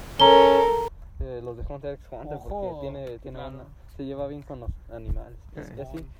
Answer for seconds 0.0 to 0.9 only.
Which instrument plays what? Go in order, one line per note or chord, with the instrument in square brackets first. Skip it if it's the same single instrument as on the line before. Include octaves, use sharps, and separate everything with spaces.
[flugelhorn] C#4 [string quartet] A4 A#4 [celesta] A#5 G7